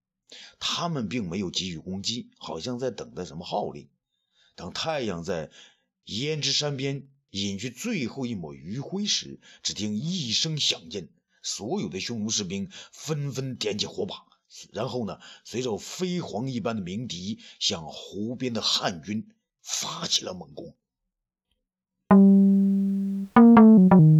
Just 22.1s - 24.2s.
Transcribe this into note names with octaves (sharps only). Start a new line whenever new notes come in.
G3
A#3
A3
F#3
F#3
D#3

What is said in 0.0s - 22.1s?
他们并没有给予攻击，好像在等待什么号令。当太阳在胭脂山边。隐去最后一抹余晖时，只听一声响箭，所有的匈奴士兵纷纷点起火把，然后呢，随着飞蝗一般的鸣笛，向湖边的汉军发起了猛攻。